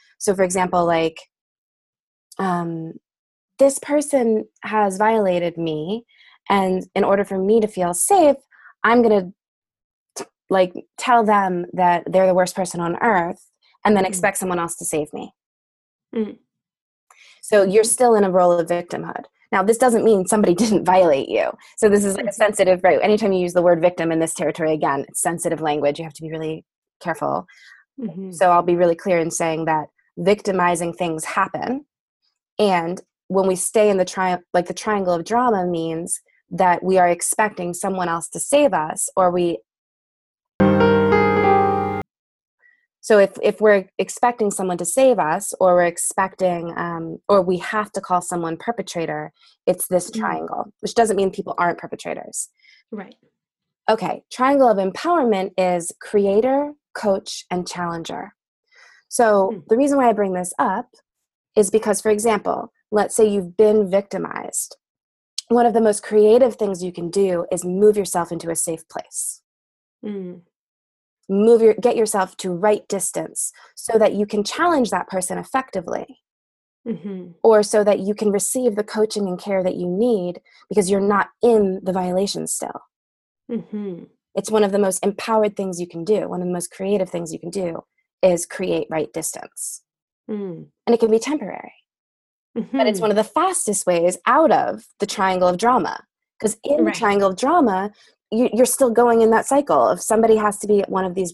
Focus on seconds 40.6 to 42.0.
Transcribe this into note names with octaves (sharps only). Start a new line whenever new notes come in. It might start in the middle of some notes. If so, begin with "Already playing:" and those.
Already playing: G2 D#3 G3 C5
A#4
G#4
G#4
G4